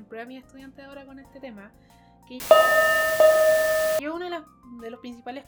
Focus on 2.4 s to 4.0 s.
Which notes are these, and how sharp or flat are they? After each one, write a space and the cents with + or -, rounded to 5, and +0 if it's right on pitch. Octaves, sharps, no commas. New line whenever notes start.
D#5 +35
D#5 +20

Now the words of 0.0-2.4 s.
prueba mis estudiantes ahora con este tema, que